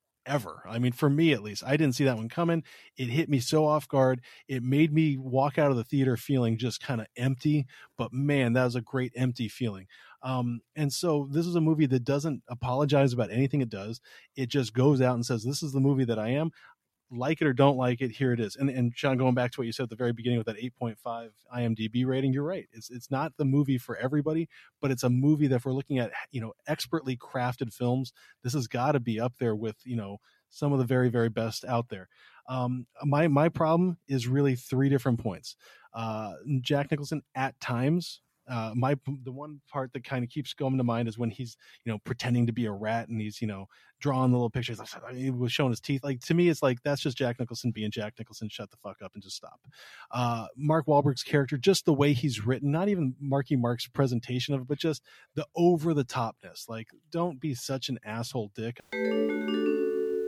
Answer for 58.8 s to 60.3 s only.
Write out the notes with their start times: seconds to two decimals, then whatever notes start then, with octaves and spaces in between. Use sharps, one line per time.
58.92 A3 G4 B4
59.05 A4 C#5
59.11 D4
59.29 A3 F#4
59.41 G4
59.48 D4
59.54 F#4 A4
59.66 C#4